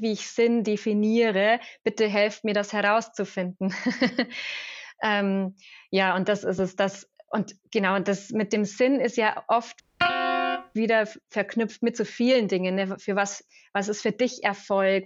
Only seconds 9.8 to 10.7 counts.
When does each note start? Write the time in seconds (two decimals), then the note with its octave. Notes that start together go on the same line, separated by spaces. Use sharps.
10.01 F4
10.05 F#4
10.09 C4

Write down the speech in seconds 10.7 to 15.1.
wieder verknüpft mit so vielen Dingen. Ne? Für was, was ist für dich Erfolg?